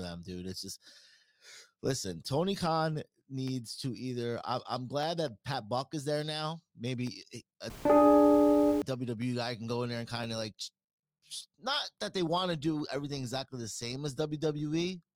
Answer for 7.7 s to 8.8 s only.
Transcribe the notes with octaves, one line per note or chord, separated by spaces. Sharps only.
D4 G#4